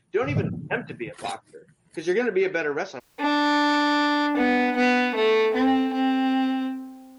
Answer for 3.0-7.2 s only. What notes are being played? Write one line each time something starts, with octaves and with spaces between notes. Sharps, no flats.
D4
B3
B3
A3
C4
C4